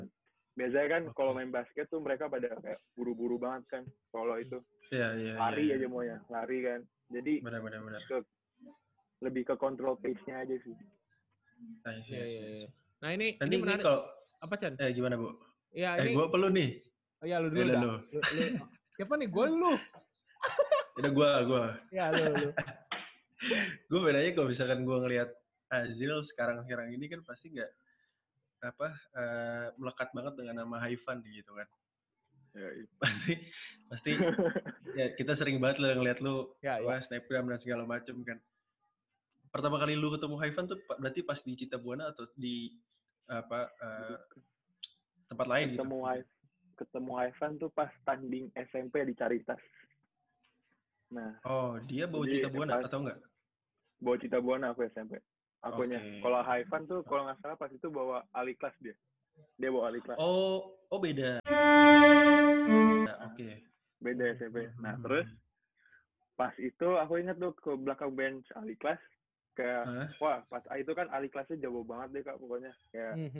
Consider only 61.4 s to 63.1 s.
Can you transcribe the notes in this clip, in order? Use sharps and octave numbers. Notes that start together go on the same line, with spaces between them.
D4
A3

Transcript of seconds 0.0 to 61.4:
kan biasanya kan kalau main basket tuh mereka pada kayak buru-buru banget kan kalau itu Iya, iya. lari iya. aja maunya lari kan jadi Benar, benar, benar. lebih ke kontrol pace-nya aja sih Nice, Iya, ya. iya, iya. Nah ini Nanti ini ini menarik. kalau Apa Chan? eh gimana, Bu? Ya Eh, ini. gua perlu nih. Oh, ya lu dulu lu, dah. lu. Lu- lu- Siapa nih? Gue lu. Udah gua, gua. Ya lu lu. Gua bedanya kalau misalkan gua ngelihat Azil sekarang-sekarang ini kan pasti nggak apa eh, melekat banget dengan nama Haifan gitu kan. Ya. Pasti pasti ya kita sering banget lah ngeliat lu Ya, ya. snapgram dan segala macem kan. Pertama kali lu ketemu Haifan tuh berarti pas di Citabuana atau di apa eh, tempat lain gitu. ketemu Haif ketemu Haifan tuh pas tanding SMP di Caritas nah Oh, dia bawa Jadi, Citabuana pas- atau enggak? bawa Cita Buana aku SMP akunya Oke. kalau Haifan tuh kalau nggak salah pas itu bawa ali kelas dia dia bawa ali kelas Oh, oh beda.